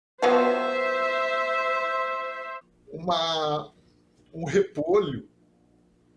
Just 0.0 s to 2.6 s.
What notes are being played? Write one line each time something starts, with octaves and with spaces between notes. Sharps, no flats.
F#3 B3 F4 C5 E5